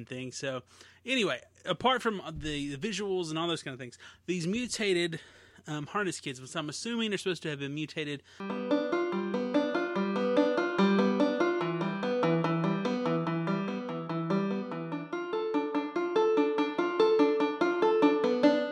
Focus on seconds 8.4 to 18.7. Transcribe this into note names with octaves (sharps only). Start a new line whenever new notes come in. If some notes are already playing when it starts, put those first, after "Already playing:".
Already playing: G3
B3
D4
F4
G3
B3
D4
F4
G3
B3
D4
F4
G3
B3
D4
F4
E3
G3
B3
E3
E3
G3
B3
E3
E3
G3
B3
E3
E3
G3
B3
E3
D4
F4
A4
D4
D4
F4
A4
D4
D4
F4
A4
D4
D4
F4
A4
D4
B3
D4